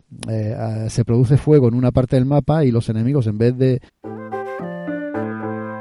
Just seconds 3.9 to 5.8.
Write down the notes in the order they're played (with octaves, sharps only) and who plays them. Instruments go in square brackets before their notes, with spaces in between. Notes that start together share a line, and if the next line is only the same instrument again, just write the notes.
[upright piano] A2 [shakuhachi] G4
[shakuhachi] C5
[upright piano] G4 [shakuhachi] C5
[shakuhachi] C5
[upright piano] F3 [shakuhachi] D5 E5
[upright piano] D4
[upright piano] A2 [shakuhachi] D5
[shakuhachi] C5
A4
[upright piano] A2 [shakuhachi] C5 D5